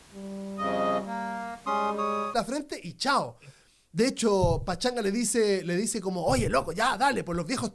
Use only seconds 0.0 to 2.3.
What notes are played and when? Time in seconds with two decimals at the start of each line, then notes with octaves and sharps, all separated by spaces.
0.14 G3
0.58 F2 C#3 D#5
1.06 A#3
1.66 G3 G#3 C#4 C6 D#6
1.98 C#5 D#6